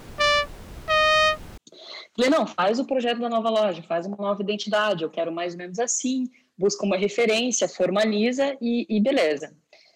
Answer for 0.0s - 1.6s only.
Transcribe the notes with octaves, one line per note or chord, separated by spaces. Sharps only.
D5
D#5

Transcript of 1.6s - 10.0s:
Falei, não, faz o projeto da nova loja, faz uma nova identidade, eu quero mais ou menos assim, busca uma referência, formaliza e, e beleza.